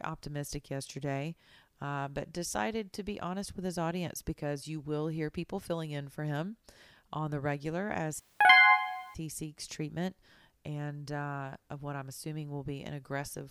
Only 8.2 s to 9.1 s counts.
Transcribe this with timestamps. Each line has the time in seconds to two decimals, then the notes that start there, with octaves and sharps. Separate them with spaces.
8.40 G#5
8.45 F#5
8.49 C6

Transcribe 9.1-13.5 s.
he seeks treatment and uh, of what I'm assuming will be an aggressive